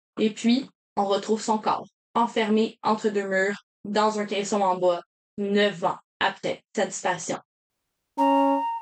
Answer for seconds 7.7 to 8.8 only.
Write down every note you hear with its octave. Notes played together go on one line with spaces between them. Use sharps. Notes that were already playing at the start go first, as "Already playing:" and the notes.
C#4 A#5